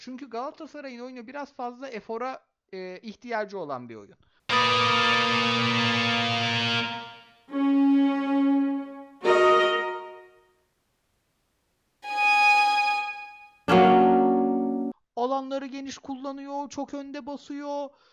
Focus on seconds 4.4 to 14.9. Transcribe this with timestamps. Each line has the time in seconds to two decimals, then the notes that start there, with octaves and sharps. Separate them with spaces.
4.51 A#3 B4 D5 B5 D#6
7.53 C#4
9.22 F#4 A#4 D#5
12.09 G#5 D#6
13.68 F#3 A#3 C#4 D4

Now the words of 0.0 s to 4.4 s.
Çünkü Galatasaray'ın oyunu biraz fazla efora e, ihtiyacı olan bir oyun.